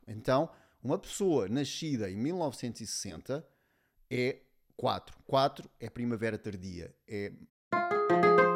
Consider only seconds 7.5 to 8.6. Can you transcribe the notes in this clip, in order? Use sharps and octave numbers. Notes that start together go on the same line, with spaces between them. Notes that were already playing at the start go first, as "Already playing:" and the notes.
F4
G#4
F3
G#4
C5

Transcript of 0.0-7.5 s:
Então, uma pessoa nascida em 1960 é 4. 4 é primavera tardia, é